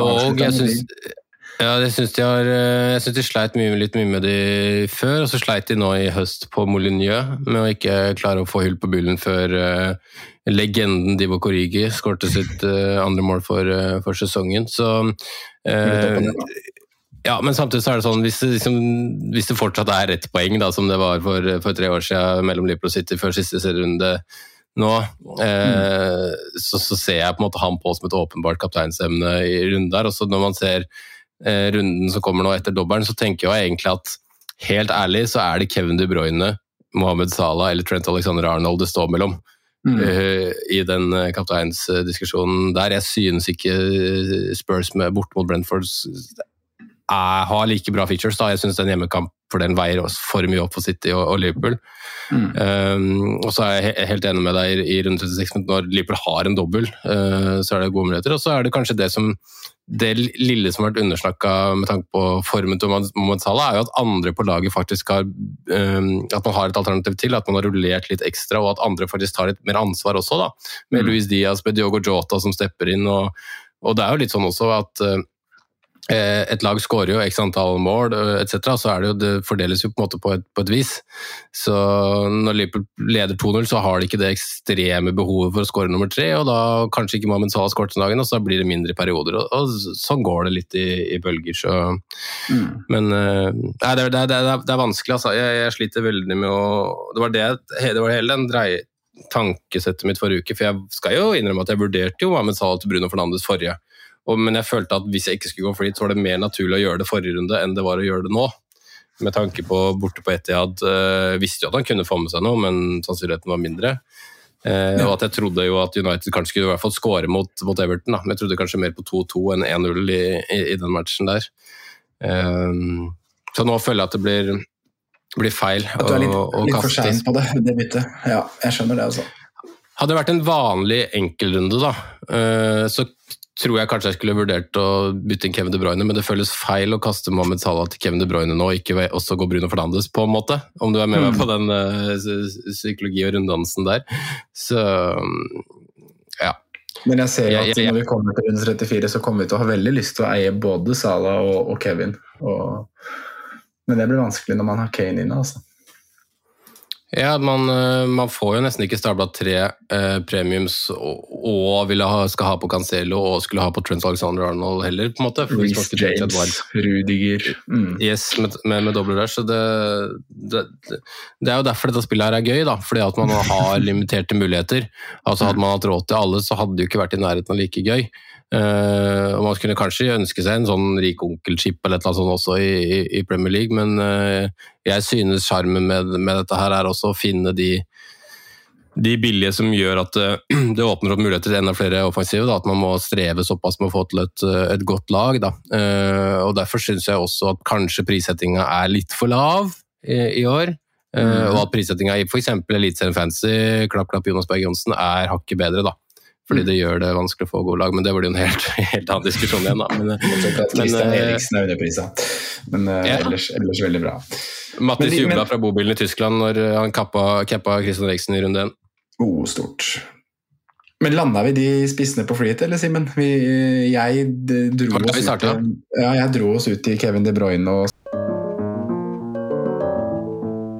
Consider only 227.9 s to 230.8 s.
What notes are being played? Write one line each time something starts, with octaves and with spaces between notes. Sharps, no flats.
C#5
G#2 D5
F3
G#3
G#2
A#2
F3
A#3
A#2
A#3 C#5
D3 C5
F#3 C#5
F2 D5
A2
E3
A3
A2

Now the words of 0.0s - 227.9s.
Jeg, jeg ja, jeg syns de, har, jeg synes de sleit mye, litt mye med de før, og så sleit de nå i høst på Molyneux med å ikke klare å få hull på bullen før uh, legenden Divo Korigi skårte sitt uh, andre mål for, for sesongen. Så ja, men samtidig så er det sånn, hvis det, liksom, hvis det fortsatt er rett poeng, da, som det var for, for tre år siden mellom Liverpool City før siste serierunde, nå, eh, så, så, ser jeg på en måte han på som et åpenbart kapteinsemne i runden der. Og så når man ser eh, runden som kommer nå etter dobbelen, så tenker jeg egentlig at helt ærlig så er det Kevin De Bruyne, Mohammed Salah eller Trent Alexander Arnold det står mellom. Mm. Uh, I den uh, kapteinsdiskusjonen der. Jeg synes ikke Spurs med bort mot Brentford har like bra features. da. Jeg syns en hjemmekamp for den veier for mye opp for City og, og Liverpool. Mm. Um, og så er jeg helt enig med deg i, i runde 36, men når Liverpool har en dobbel, uh, så er det gode muligheter. Og så er det kanskje det som det lille som har vært undersnakka med tanke på formen til Mohammed Salah, er jo at andre på laget faktisk har um, At man har et alternativ til, at man har rullert litt ekstra, og at andre faktisk tar litt mer ansvar også, da. Med mm. Luis Diaz, med Diogo Jota som stepper inn. og, og det er jo litt sånn også at Eh, et lag skårer jo x antall mål eh, etc., så er det jo, det fordeles jo på en måte på et, på et vis. Så når Liverpool leder 2-0, så har de ikke det ekstreme behovet for å skåre nummer tre, og da kanskje ikke Mohammed Salah skåret den dagen, og så blir det mindre perioder. Og, og sånn går det litt i, i bølger, så mm. Men uh, nei, det, det, det, er vanskelig, altså. Jeg, jeg, sliter veldig med å Det var det, det var hele den dreie tankesettet mitt forrige uke, for jeg skal jo innrømme at jeg vurderte jo Mohammed Salah til Bruno Fernandes forrige. Og, men jeg følte at hvis jeg ikke skulle gå for dit, så var det mer naturlig å gjøre det forrige runde enn det var å gjøre det nå. Med tanke på borte på Etiad. Uh, visste jo at han kunne få med seg noe, men sannsynligheten var mindre. Ja. Og at jeg trodde jo at United kanskje skulle i hvert fall skåre mot, mot Everton. Da. Men jeg trodde kanskje mer på 2-2 enn 1-0 i, i, i, den matchen der. Uh, så nå føler jeg at det blir, blir feil at du er litt, og, og litt for sein på det, det byttet. Ja, jeg skjønner det, altså. Hadde det vært en vanlig enkelrunde, da, så tror jeg kanskje jeg skulle vurdert å bytte inn Kevin De Bruyne, men det føles feil å kaste Mohammed Salah til Kevin De Bruyne nå, ikke også gå Bruno Fernandes, på en måte. Om du er med meg mm. på den uh, psykologi- og runddansen der. Så ja. Men jeg ser jo at når vi kommer til runde 34, så kommer vi til å ha veldig lyst til å eie både Salah og, og Kevin. Og, men det blir vanskelig når man har Kane inne, altså. Ja, man, eh, man får jo nesten ikke stabla tre eh, premiums og, og ha, skal ha på Cancelo og skulle ha på Trent Alexander Arnold heller, på en måte. Reece James, Rudiger mm. Yes, med, med, med doble rush. Det, det, det er jo derfor dette spillet her er gøy, da. Fordi at man har limiterte muligheter. Altså Hadde man hatt råd til alle, så hadde det jo ikke vært i nærheten av like gøy. Eh, og Man kunne kanskje ønske seg en sånn rik onkel-chip eller noe sånt også i, i, i Premier League, men uh, jeg synes sjarmen med, med dette her er også å finne de de billige som gjør at det, det åpner opp muligheter til enda flere offensive. Da, at man må streve såpass med å få til et, et godt lag. Da. Og Derfor syns jeg også at kanskje prissettinga er litt for lav i, i år. Mm. og at prissettinga i f.eks. Eliteserien Fancy, klapp, klapp, Jonas Berg Johnsen, er hakket bedre. da. Fordi det gjør det vanskelig å få gode lag, men det blir jo en helt, helt annen diskusjon igjen. da. Men, at men, eh, Eriksen er underprisa. Men eh, Ja. ellers, ellers veldig bra. Mattis jubla fra bobilen i Tyskland når han kappa, kappa Christian Eriksen i runde én. Oh, stort. Men landa vi de spissene på flyet, eller Simen? Jeg ja, jeg dro oss ut i Kevin De Bruyne og